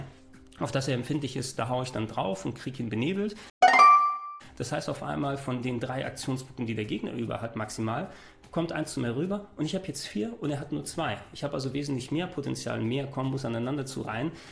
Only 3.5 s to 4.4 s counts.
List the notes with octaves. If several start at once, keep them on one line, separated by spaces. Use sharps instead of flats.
F#5
A#5
C6
D6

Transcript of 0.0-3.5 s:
auf das er empfindlich ist, da haue ich dann drauf und kriege ihn benebelt.